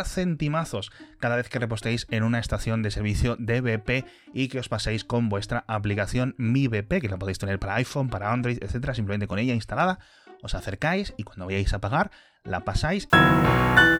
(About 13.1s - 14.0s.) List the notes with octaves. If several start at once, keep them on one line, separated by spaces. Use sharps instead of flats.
F#1 E2 D#3 F#3 E6 G#6
B1 B2 F#3
E3 F#6 A6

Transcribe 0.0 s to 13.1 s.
centimazos cada vez que repostéis en una estación de servicio de BP y que os paséis con vuestra aplicación Mi BP, que la podéis tener para iPhone, para Android, etcétera, simplemente con ella instalada os acercáis y cuando vayáis a pagar la pasáis